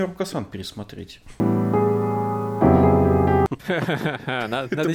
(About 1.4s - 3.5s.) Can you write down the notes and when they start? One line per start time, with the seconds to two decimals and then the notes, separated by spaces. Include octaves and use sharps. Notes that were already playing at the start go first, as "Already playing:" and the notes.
Already playing: A2 E3 G3 B3 D4
1.73 G#4
2.61 F2 C#3 F#3 B3 E4 G4
2.83 G#4
3.05 G4
3.27 G4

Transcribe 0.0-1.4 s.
Рукасан пересмотреть.